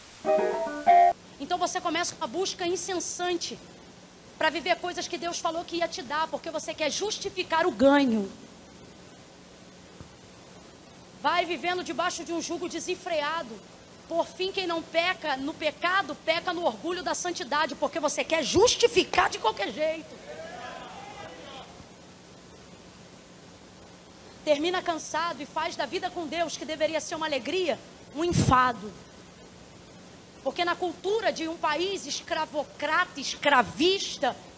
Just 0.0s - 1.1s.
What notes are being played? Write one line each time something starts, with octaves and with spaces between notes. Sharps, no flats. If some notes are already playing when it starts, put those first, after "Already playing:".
D#4 G4 D#5
D#4 F#4 G#4 A#4
E5 A#5
D4
F#4 D#5 F5 G5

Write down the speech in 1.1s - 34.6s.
Então você começa uma busca incessante para viver coisas que Deus falou que ia te dar, porque você quer justificar o ganho. Vai vivendo debaixo de um jugo desenfreado. Por fim, quem não peca no pecado, peca no orgulho da santidade, porque você quer justificar de qualquer jeito. Termina cansado e faz da vida com Deus, que deveria ser uma alegria, um enfado. Porque na cultura de um país escravocrata, escravista,